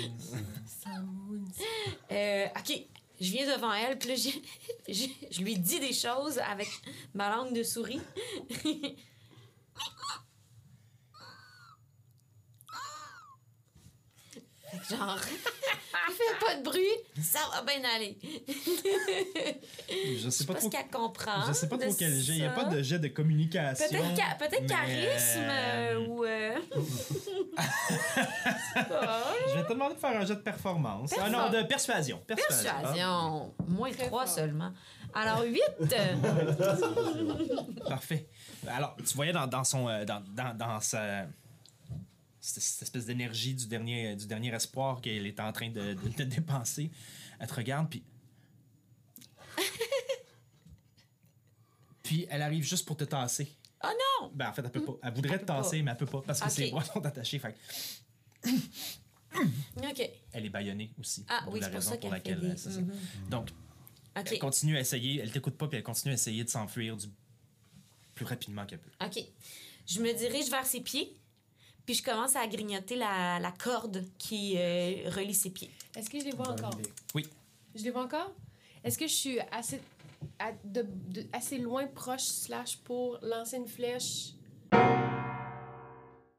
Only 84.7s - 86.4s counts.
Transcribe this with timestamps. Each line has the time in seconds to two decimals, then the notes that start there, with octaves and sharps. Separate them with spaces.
84.72 C2 A#2 F#4 A#4